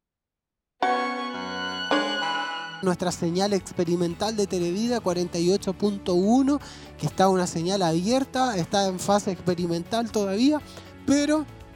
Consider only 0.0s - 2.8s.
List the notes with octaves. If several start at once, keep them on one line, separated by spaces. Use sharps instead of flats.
B3 C#4 F#4 F#5 C#6
F#2 F#6
G#3 D4 C#5
E3